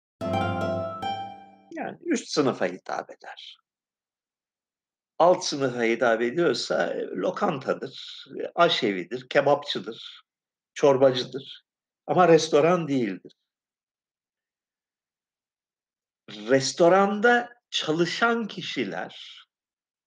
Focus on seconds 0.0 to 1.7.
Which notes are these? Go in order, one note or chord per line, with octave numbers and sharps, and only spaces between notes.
G2 F3 C4 E5
G5
F5
E5
G5